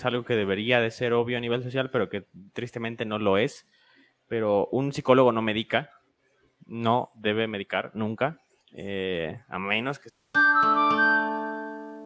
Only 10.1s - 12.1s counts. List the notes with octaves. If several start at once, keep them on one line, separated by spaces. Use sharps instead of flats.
D4 G6
E6
A3
D6
A3
G6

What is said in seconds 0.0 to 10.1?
algo que debería de ser obvio a nivel social, pero que tristemente no lo es. Pero un psicólogo no medica, no debe medicar nunca, eh, a menos que